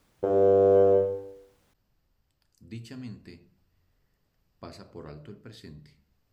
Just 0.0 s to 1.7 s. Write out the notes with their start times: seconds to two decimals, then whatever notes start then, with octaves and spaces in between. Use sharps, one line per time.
0.23 G2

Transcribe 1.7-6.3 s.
Dichamente, pasa por alto el presente